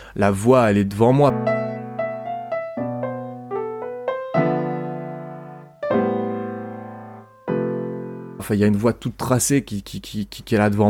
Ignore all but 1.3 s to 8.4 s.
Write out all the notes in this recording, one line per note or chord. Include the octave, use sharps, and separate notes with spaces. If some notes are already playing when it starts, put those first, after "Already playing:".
Already playing: B2 A3
E5
E5
F5
E5
B2 B3 D5
C5
G4
A4
B4
C5
D3 F3 B3 E5
D5
A2 G3 B3 C5
C3 F3 A3 B4